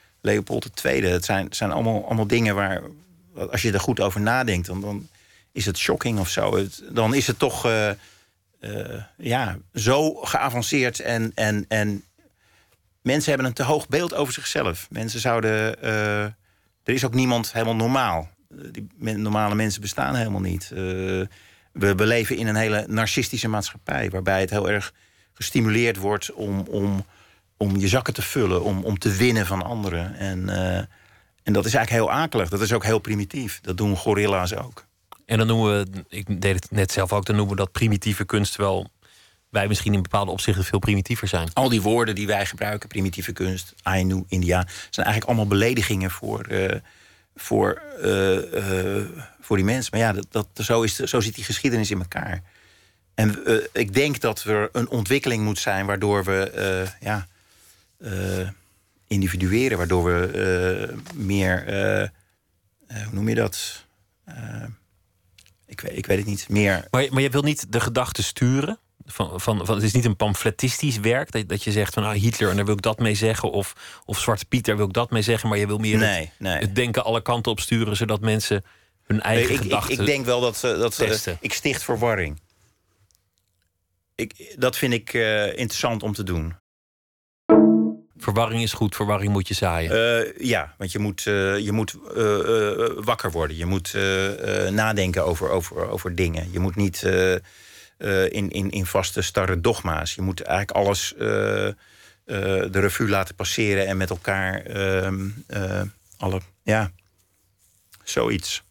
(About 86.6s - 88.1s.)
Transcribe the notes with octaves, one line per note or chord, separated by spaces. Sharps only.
D#3 A3 E4